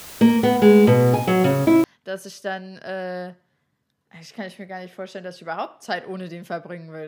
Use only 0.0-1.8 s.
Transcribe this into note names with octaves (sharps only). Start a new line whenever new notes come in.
A#3
B3
G#3
B2
G#5
F#3
C#3
E4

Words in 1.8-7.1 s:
Dass ich dann, äh, ich kann ich mir gar nicht vorstellen, dass ich überhaupt Zeit ohne den verbringen will.